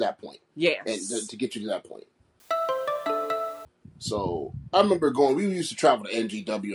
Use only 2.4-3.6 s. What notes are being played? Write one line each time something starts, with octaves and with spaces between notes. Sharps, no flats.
E5 E6
C5 C6
D5 D6
D4 A4 E5 E6
E5 E6